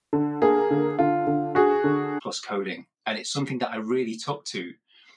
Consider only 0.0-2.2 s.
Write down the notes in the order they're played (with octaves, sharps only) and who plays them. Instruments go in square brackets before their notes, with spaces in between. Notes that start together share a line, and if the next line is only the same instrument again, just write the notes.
[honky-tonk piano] D3
[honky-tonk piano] A#3 [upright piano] G#4
[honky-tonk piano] D3
[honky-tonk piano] D3 [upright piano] F4
[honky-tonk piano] D3
[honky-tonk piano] F#4 [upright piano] G#4
[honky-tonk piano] D3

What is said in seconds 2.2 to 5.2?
coding. And it's something that I really took to.